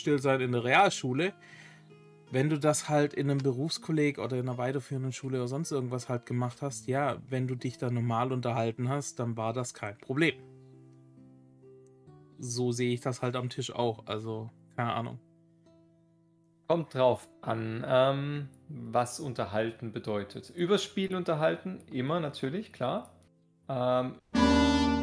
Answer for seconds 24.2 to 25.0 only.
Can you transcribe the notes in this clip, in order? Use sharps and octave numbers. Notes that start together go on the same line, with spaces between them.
D#2 A#3 C#4 D4 B5